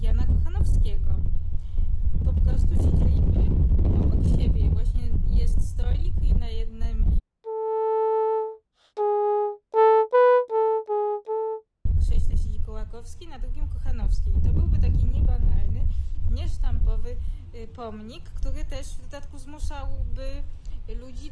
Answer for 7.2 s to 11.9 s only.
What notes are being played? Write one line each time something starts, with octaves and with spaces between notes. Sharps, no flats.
A4
G#4
A4
B4
A4
G#4
A4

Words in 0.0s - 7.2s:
Jana Kochanowskiego. Po prostu siedzieliby obok siebie. Właśnie jest stolik i na jednym